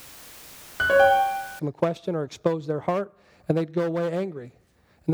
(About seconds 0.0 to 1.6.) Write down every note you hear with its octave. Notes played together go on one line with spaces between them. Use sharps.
F#6
C#5
G5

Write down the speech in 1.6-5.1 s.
them a question or expose their heart, and they'd go away angry. And